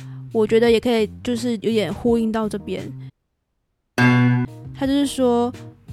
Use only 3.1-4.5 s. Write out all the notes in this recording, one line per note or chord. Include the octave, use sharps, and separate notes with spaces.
B2